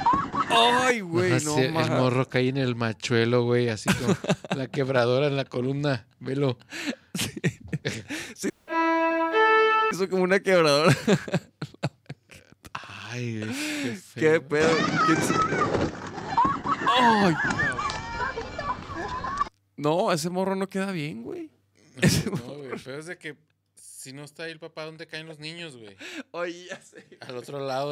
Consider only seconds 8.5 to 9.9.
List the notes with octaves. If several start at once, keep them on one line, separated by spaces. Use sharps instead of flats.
E4
A4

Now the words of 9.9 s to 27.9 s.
hizo como una quebradora. Ay, qué feo. ¿Qué pedo? ¿Quién se- Ay. No, ese morro no queda bien, güey. No, güey, pero es de que si no está ahí el papá, ¿dónde caen los niños, güey? Oye, ya sé. Al otro lado